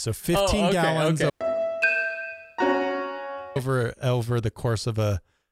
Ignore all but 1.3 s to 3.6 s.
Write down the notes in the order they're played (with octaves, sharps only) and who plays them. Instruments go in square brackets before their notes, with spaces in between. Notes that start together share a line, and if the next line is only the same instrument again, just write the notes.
[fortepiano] E5
[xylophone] G6 D#7 E7
[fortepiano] C#4 F#4 A#5